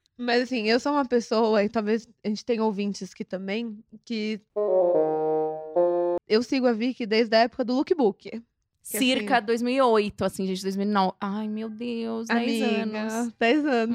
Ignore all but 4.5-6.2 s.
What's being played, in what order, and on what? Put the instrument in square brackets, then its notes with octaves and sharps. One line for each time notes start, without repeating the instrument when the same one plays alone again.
[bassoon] G#3
F#3
F3
D#3
F3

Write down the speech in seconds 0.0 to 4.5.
Mas assim, eu sou uma pessoa, e talvez a gente tenha ouvintes aqui também, que